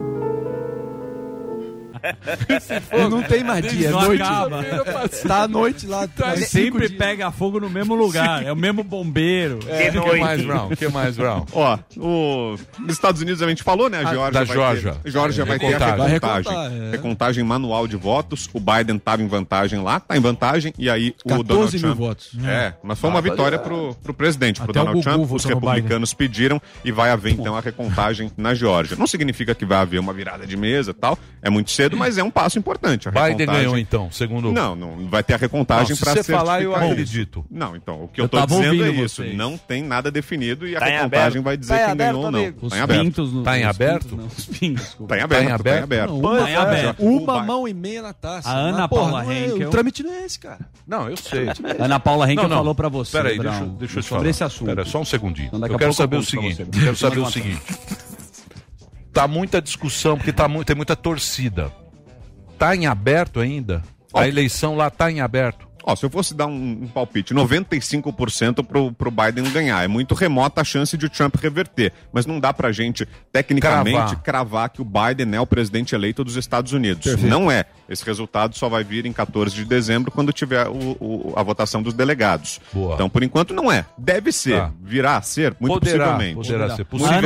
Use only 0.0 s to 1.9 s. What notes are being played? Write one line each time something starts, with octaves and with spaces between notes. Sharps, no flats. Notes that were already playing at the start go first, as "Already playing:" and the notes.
Already playing: D2 C3 D#3 G#3 G#4
A#4
A4
B4
A#4
B4
A#4
A#2 F3 A#3 A4